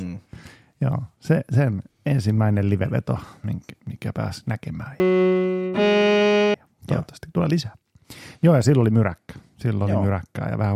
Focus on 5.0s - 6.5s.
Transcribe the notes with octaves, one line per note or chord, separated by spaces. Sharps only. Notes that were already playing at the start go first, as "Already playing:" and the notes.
Already playing: F#3
G#3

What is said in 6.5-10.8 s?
Ja toivottavasti tulee lisää. Joo, ja silloin oli myräkkä. Silloin Joo. oli myräkkää ja vähän